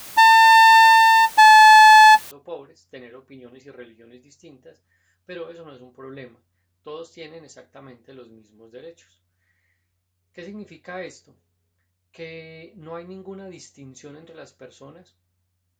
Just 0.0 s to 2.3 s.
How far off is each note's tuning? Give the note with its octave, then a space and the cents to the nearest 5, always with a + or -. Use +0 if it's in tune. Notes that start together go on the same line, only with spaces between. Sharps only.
A5 +35
A5 -30